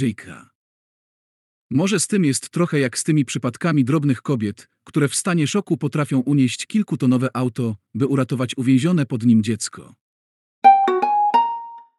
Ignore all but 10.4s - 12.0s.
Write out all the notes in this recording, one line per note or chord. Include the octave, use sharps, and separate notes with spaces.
G5
F#4
G#5
A#5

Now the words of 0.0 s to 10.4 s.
Jake'a. Może z tym jest trochę jak z tymi przypadkami drobnych kobiet, które w stanie szoku potrafią unieść kilkutonowe auto, by uratować uwięzione pod nim dziecko.